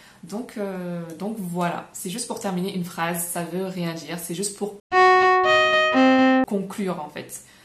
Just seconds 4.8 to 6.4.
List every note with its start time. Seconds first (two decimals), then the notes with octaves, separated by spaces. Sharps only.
4.93 F#4
5.45 D#5
5.93 C4